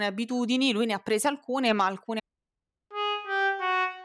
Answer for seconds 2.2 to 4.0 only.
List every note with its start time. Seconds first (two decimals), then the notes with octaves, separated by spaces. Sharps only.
2.93 G#4
3.27 G4
3.60 F#4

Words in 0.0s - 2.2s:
abitudini, lui ne ha prese alcune, ma alcune